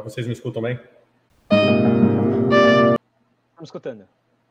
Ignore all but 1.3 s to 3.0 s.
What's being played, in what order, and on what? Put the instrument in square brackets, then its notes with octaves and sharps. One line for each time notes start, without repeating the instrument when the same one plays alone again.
[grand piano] G#2 [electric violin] D#5
[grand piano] C3
A#2
A#2
G#2
A#2
C3
A#2
C3
A#2
[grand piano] C3 [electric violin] D5
[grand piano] A#2
C3
A#2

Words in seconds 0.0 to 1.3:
Vocês me escutam bem?